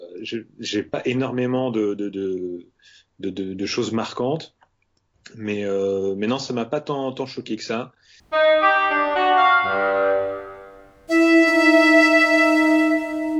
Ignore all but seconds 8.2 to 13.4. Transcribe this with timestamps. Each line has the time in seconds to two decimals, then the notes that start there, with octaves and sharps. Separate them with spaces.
8.33 D#4
8.62 G4
8.91 D4
9.14 F#4
9.37 F5
9.64 G2
11.09 E4 E5
11.45 D#4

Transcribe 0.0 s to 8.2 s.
j'ai pas énormément de de, de, de, de choses marquantes. Mais, euh, mais non, ça m'a pas tant, tant choqué que ça.